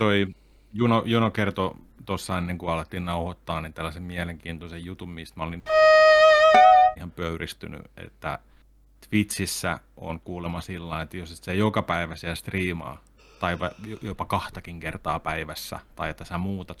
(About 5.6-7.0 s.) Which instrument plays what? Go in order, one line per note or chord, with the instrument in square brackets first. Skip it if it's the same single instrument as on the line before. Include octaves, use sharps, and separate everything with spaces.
[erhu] D#5
[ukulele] F#5